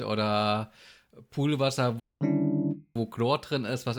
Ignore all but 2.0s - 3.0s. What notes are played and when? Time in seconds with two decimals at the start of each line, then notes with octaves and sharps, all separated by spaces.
2.21 D3 D#3 G3 C#4 D4 E4